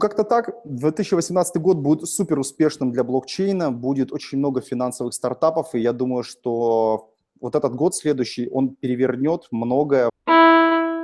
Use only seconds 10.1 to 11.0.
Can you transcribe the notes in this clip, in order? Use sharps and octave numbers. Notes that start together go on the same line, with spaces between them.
E4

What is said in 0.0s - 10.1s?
как-то так. 2018 год будет супер успешным для блокчейна, будет очень много финансовых стартапов, и я думаю, что вот этот год следующий, он перевернет многое